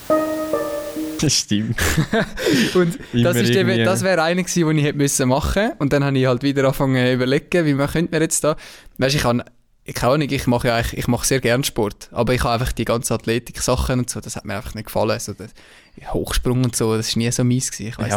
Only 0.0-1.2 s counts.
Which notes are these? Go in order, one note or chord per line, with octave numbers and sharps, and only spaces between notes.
D#4 D#5
A#4 D5
D#4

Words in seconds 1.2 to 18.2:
Das stimmt. Und Immer das, ist eben, das wäre einer gewesen, den ich hätte müssen machen Und dann habe ich halt wieder angefangen zu überlegen, wie man könnte mir jetzt da... Weißt ich habe... Ich kann auch nicht, ich mache ja eigentlich, ich mache sehr gern Sport, aber ich habe einfach die ganzen Athletik-Sachen und so, das hat mir einfach nicht gefallen, so der Hochsprung und so, das ist nie so mies gewesen, Ja, nicht.